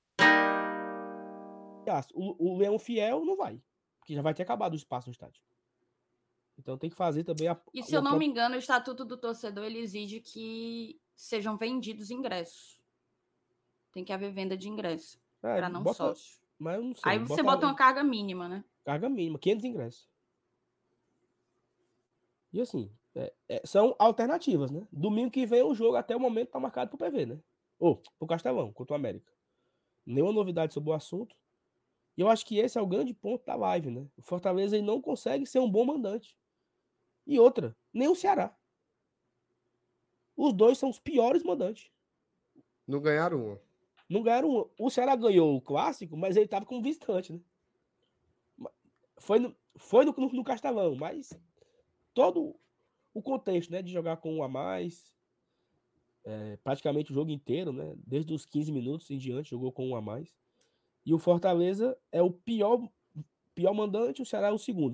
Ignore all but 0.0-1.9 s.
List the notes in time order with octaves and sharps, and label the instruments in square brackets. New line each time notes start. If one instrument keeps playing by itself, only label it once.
[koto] G3 A#3 D#4 G4